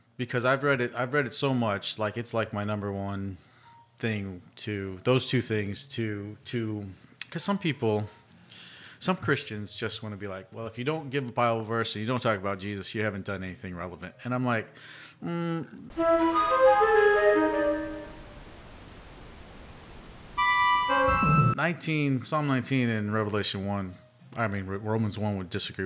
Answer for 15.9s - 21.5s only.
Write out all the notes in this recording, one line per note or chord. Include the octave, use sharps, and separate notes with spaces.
E4
B5
D#6
C5
G#5
A4
G#4
D#5
D#4
D5
B5 D6
C#4 C5
A1 E6
D3
A#2